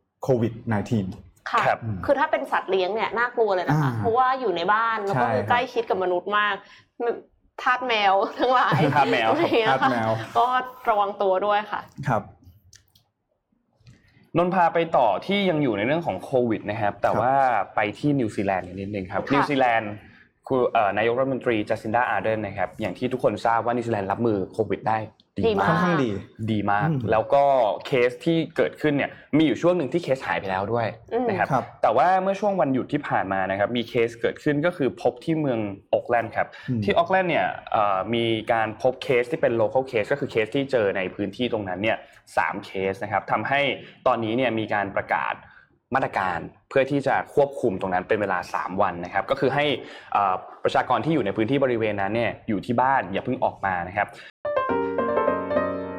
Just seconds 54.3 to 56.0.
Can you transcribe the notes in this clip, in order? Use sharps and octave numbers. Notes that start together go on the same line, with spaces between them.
D5
C5
F#2 G4 A#4
A#3 C5
D5
A4 C5
F#2 C5 D#5
D5
F#2 C5 D#5